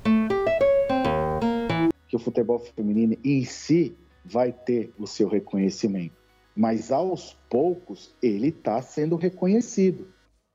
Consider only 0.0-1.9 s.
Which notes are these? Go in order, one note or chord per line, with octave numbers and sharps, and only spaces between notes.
A3
G4
E5
C#5
C4
D#2
A#3
E3